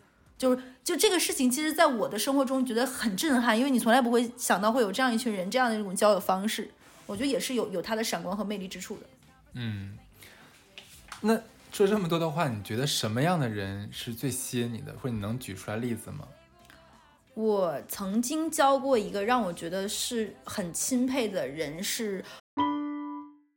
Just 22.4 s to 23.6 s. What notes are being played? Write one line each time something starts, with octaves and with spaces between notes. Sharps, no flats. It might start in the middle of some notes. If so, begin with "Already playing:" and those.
D4 B5 G7